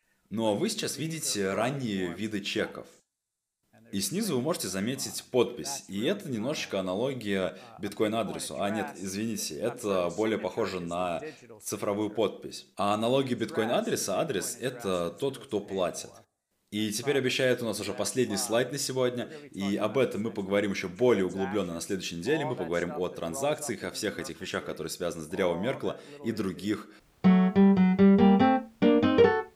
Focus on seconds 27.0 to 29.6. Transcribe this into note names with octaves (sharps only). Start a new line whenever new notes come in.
F#3 A3
G3
F#3
G3
G3 A#3
A3 C4
A#3 D4
C4 D#4
A#4
F#4 A4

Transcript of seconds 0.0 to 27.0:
Но вы сейчас видите ранние виды чеков– И снизу вы можете заметить подпись. И это немножечко аналогия биткоин-адресу. А нет, извините, это более похоже на цифровую подпись. А аналогия биткоин-адреса, адрес— это тот, кто платит. И теперь обещает у нас уже последний слайд на сегодня, и об этом мы поговорим еще более углубленно на следующей неделе. Мы поговорим о транзакциях, о всех этих вещах, которые связаны с древом Меркла и других,